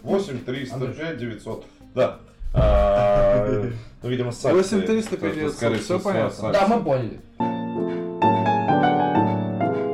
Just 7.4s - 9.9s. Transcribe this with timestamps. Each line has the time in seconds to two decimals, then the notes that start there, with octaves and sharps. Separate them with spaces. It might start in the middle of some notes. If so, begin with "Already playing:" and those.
Already playing: A#2 F3 A#3 C#4 A5
7.75 F3 A3 C4
8.22 A2 F#3 A#3 C#4 A5
8.46 G#5
8.68 D3 F#3 B3 D4 G5
8.83 F#5
9.00 G#5
9.15 A2 F#3 A#3 D4 A5
9.61 C3 E3 G#3 F5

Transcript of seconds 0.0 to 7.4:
8 300 5 900. Да. А, Ну, видимо, с акцией. 8 300 5 Это, 900, скорее всё всего, с- понятно. Да, мы поняли.